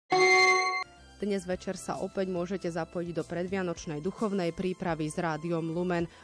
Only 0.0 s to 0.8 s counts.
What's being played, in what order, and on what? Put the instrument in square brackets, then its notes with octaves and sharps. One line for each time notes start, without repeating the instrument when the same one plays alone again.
[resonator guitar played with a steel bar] F#4 [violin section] C7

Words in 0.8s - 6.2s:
Dnes večer sa opäť môžete zapojiť do predvianočnej duchovnej prípravy s rádiom Lumen.